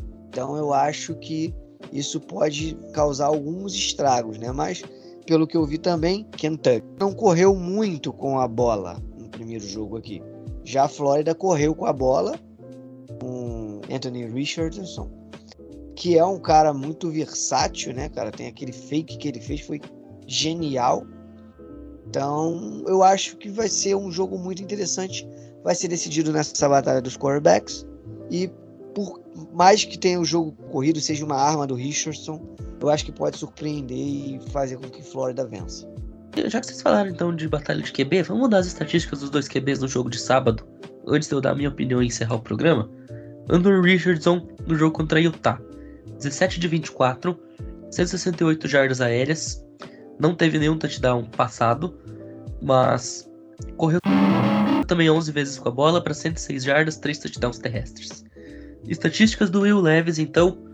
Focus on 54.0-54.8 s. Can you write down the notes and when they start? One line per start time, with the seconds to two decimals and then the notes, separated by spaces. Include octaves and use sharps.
54.06 G3 G#3 C#4 D4
54.29 B2 A#3 E4
54.43 G#3 D#4 C#5
54.67 C#4 D#4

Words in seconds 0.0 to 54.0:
Então eu acho que isso pode causar alguns estragos, né? Mas pelo que eu vi também, Kentucky não correu muito com a bola no primeiro jogo aqui. Já a Flórida correu com a bola com Anthony Richardson que é um cara muito versátil, né, cara? Tem aquele fake que ele fez, foi genial. Então, eu acho que vai ser um jogo muito interessante. Vai ser decidido nessa batalha dos quarterbacks. E por mais que tenha o jogo corrido, seja uma arma do Richardson, eu acho que pode surpreender e fazer com que Flórida vença. Já que vocês falaram então de batalha de QB, vamos mudar as estatísticas dos dois QBs no jogo de sábado, antes de eu dar a minha opinião e encerrar o programa. Andrew Richardson no jogo contra Utah. 17 de 24, 168 jardas aéreas, não teve nenhum touchdown passado, mas correu